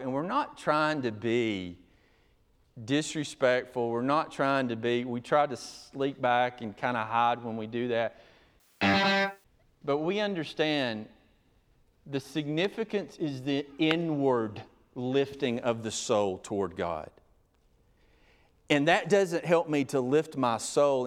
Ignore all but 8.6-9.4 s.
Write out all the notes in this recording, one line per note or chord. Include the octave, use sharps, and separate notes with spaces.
G2
G3
G3